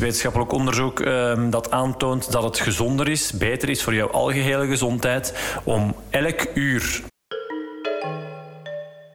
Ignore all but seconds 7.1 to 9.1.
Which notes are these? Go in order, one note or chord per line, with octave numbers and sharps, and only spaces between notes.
A4 A#4 C5
D#4
G#4 A4 C#5 D5 E5
D#3 G5
D5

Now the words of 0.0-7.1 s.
wetenschappelijk onderzoek dat aantoont dat het gezonder is, beter is voor jouw algehele gezondheid om elk uur